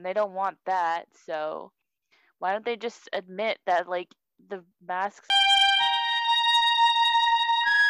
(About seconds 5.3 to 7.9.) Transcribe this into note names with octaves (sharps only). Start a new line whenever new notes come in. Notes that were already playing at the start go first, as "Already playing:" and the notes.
Already playing: G5
A#5
G#6